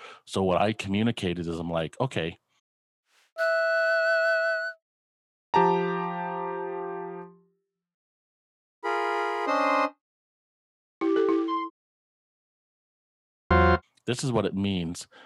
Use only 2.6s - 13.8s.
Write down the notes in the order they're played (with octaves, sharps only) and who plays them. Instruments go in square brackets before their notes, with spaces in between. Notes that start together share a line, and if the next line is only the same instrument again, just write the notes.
[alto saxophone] E5 [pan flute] F#6
[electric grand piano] F3 G4 A5 A#5
[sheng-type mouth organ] F4 G#4 A#4 B5
C#4 D4 C5 D#5 C6 D#6
[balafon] E4 [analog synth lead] G4
[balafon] A4
E4
[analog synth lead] C6
[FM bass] E2 [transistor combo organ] F#3 F4 C5